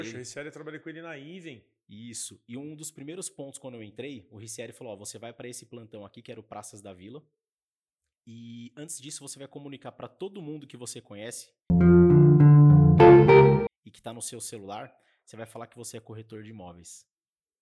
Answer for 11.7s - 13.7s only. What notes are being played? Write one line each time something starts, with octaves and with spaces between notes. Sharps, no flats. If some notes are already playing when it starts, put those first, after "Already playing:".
Already playing: F2
F3
D3
D3
F2
C#2 F4 A4
C#2 G4 A#4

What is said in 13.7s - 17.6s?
e que está no seu celular, você vai falar que você é corretor de imóveis,